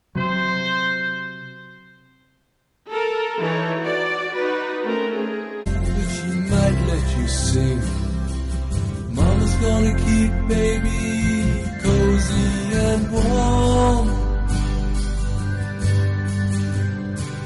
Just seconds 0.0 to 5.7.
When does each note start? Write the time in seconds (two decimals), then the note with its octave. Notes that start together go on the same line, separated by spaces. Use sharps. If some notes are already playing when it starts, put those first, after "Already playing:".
0.15 C3 F#3 C5
2.89 A4 A#4
3.39 E3 D#4 A4 C#5
3.80 F#4 D5
4.36 D#4 F#4 B4
4.84 A3 C4 C#4 A#4
5.16 G#4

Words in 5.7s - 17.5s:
but she might let you sing. Mama's gonna keep baby cozy and warm.